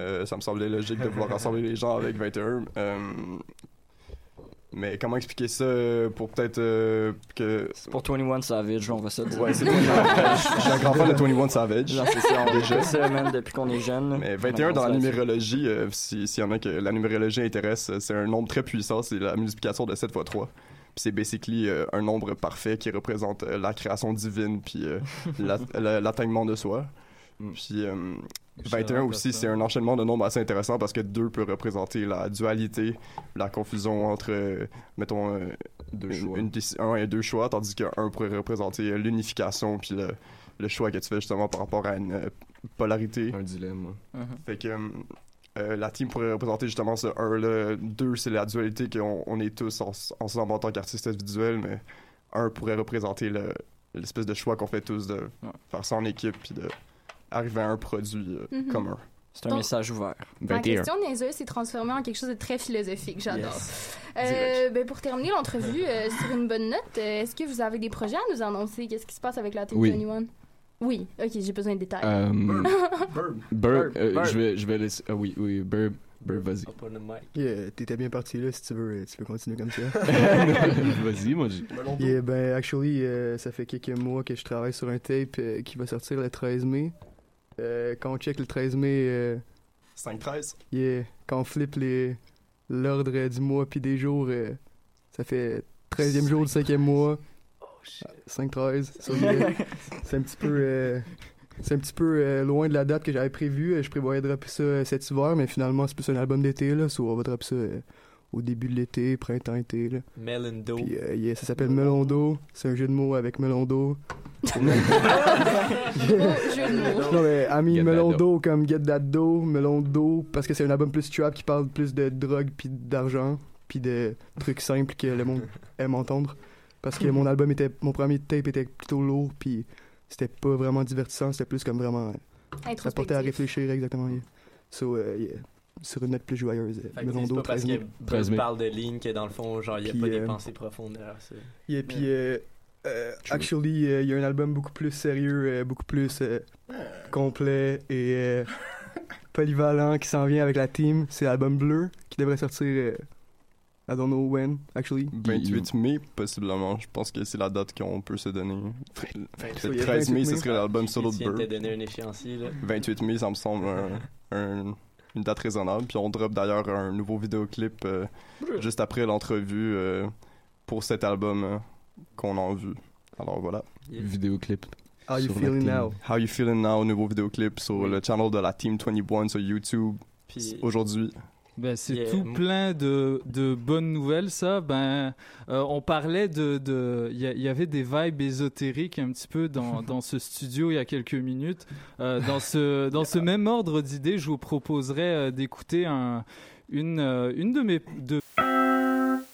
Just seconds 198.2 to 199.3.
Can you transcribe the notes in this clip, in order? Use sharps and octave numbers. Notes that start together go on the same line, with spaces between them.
C4 F#4 E5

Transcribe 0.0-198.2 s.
Euh, ça me semblait logique de vouloir rassembler les gens avec 21. Euh, Mais comment expliquer ça pour peut-être euh, que... Pour 21 Savage, on va se dire. Ouais, c'est Je suis un grand fan de 21 Savage. C'est ça, on Déjà. est ça, man, depuis qu'on est jeune. Mais 21 dans la numérologie, euh, si- s'il y en a que la numérologie intéresse, c'est un nombre très puissant, c'est la multiplication de 7 fois 3. Puis c'est basically euh, un nombre parfait qui représente euh, la création divine puis euh, la- la- l'atteignement de soi. Puis euh, 21 aussi, c'est un enchaînement de nombres assez intéressant parce que 2 peut représenter la dualité, la confusion entre, euh, mettons, euh, une- une déci- un et deux choix, tandis que 1 pourrait représenter l'unification puis le, le choix que tu fais justement par rapport à une euh, polarité. Un dilemme, Mhm. Fait que euh, la team pourrait représenter justement ce 1 là. 2, c'est la dualité qu'on on est tous en- ensemble en tant qu'artistes visuels, mais 1 pourrait représenter le- l'espèce de choix qu'on fait tous de faire ça en équipe puis de arriver à un produit euh, Mhm. commun. C'est un Donc- message ouvert. Ma question niaiseuse s'est transformée en quelque chose de très philosophique. J'adore. Yes. Euh, ben, pour terminer l'entrevue euh, sur une bonne note, euh, est-ce que vous avez des projets à nous annoncer? Qu'est-ce qui se passe avec la Team Oui. 21? Oui, ok, j'ai besoin de détails. Euh, Burb. Burb, euh, Burb. je vais, je vais laisser. Ah oui, oui, Burb, Burb, vas-y. Yeah, t'étais bien parti là, si tu veux, euh, tu peux continuer comme ça. Vas-y, moi, j'ai. Yeah, ben, actually, euh, ça fait quelques mois que je travaille sur un tape euh, qui va sortir le 13 mai. Euh, quand on check le 13 mai, euh, 5-13. yeah, quand on flippe les l'ordre du mois puis des jours, euh, ça fait 13e jour du 5e mois. 5-13. So, yeah, c'est un petit peu... euh, c'est un petit peu euh, loin de la date que j'avais prévue. Euh, Je prévoyais de dropper ça cet hiver, mais finalement, c'est plus un album d'été, là. So, on va dropper ça euh, au début de l'été, printemps-été, là. Melondo. Puis, euh, yeah, ça s'appelle Melon d'eau. C'est un jeu de mots avec melon d'eau. jeu de mots. Non, mais, I mean, Get melon that d'eau comme Get That Dough, melon d'eau, parce que c'est un album plus trap qui parle plus de drogue puis d'argent, puis de trucs simples que le monde aime entendre. Parce que mon album était, mon premier tape était plutôt lourd, puis c'était pas vraiment divertissant, c'était plus comme vraiment. euh, Ça portait à réfléchir, exactement. Yeah. So, euh, yeah. Sur une note plus joyeuse. Fait c'est d'eau, pas parce 13 que mai. Burb parle de ligne que dans le fond, genre, il n'y a pas des euh, pensées profondes derrière ça. Yeah, puis euh, euh, actually, euh, il y a un album beaucoup plus sérieux, euh, beaucoup plus euh, complet et euh, polyvalent qui s'en vient avec la team. C'est l'album Bleu qui devrait sortir. I don't know when, actually. 28 mai, possiblement. Je pense que c'est la date qu'on peut se donner. Le 28 13 mai, ce serait l'album solo de un échéancier, là. 28 mai, ça me semble un- un- une date raisonnable. Puis on drop d'ailleurs un nouveau vidéoclip euh, juste après l'entrevue euh, pour cet album euh, qu'on a en vue. Alors voilà. Vidéoclip. How you feeling now? How You Feeling Now, nouveau vidéoclip sur le channel de la Team 21 sur YouTube Puis- aujourd'hui. Ben, c'est Yeah. tout plein de, de bonnes nouvelles, ça. Ben, euh, on parlait de, de, il y, a- il y avait des vibes ésotériques un petit peu dans, dans ce studio il y a quelques minutes. Euh, dans ce, dans ce même ordre d'idées, je vous proposerais euh, d'écouter un, une, euh, une de mes, de